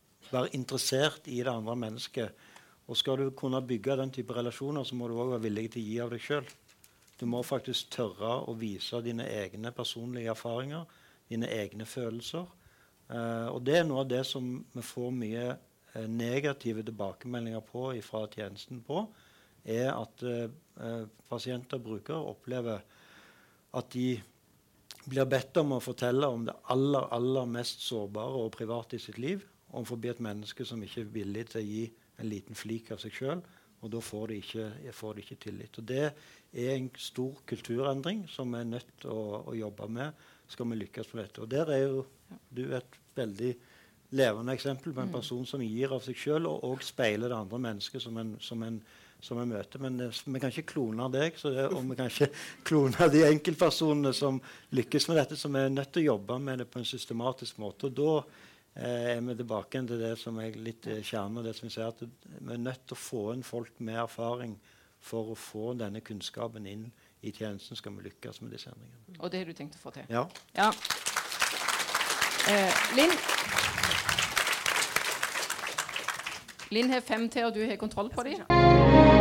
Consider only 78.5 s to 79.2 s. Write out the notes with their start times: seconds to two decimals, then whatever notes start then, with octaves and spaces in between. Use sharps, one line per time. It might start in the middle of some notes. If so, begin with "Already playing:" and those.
Already playing: C2 C3 D#3 G#3 C#4 F4
78.87 D#4